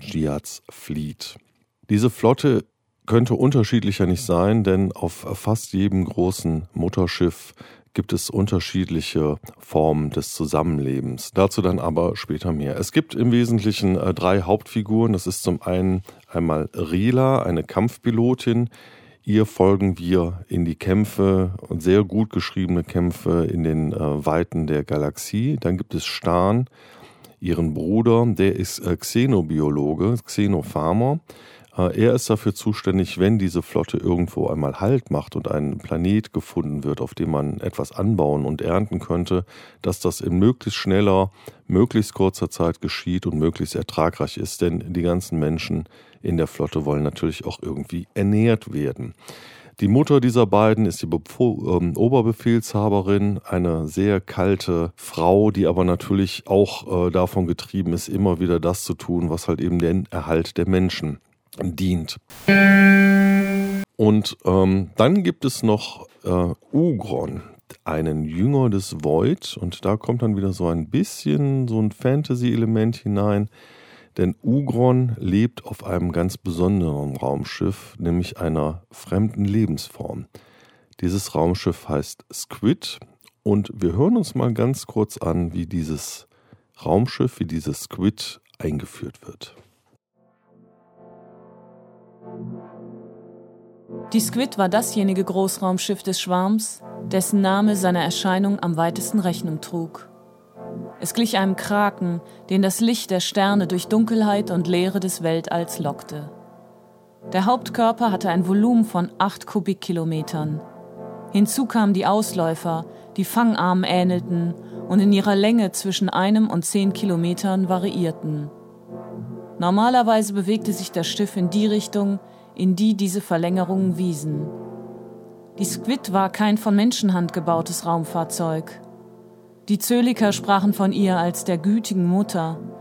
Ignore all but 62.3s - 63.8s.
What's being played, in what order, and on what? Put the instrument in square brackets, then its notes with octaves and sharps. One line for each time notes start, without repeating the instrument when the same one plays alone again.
[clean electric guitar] G3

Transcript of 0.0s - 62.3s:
Dschihad's flieht. Diese Flotte könnte unterschiedlicher nicht sein, denn auf fast jedem großen Mutterschiff gibt es unterschiedliche Formen des Zusammenlebens. Dazu dann aber später mehr. Es gibt im Wesentlichen äh, drei Hauptfiguren. Das ist zum einen einmal Rila, eine Kampfpilotin. Ihr folgen wir in die Kämpfe sehr gut geschriebene Kämpfe in den äh, Weiten der Galaxie. Dann gibt es Stan, ihren Bruder, der ist äh, Xenobiologe, Xenopharmer. Äh, er ist dafür zuständig, wenn diese Flotte irgendwo einmal Halt macht und ein Planet gefunden wird, auf dem man etwas anbauen und ernten könnte, dass das in möglichst schneller, möglichst kurzer Zeit geschieht und möglichst ertragreich ist. Denn die ganzen Menschen in der Flotte wollen natürlich auch irgendwie ernährt werden. Die Mutter dieser beiden ist die ähm, Oberbefehlshaberin, eine sehr kalte Frau, die aber natürlich auch äh, davon getrieben ist, immer wieder das zu tun, was halt eben den Erhalt der Menschen dient.